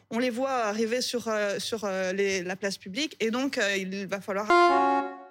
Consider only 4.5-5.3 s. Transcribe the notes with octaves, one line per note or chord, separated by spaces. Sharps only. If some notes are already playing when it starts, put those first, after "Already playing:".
Already playing: F4 F5
C#4 F#4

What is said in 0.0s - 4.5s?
On les voit arriver sur sur les- la place publique et donc il va falloir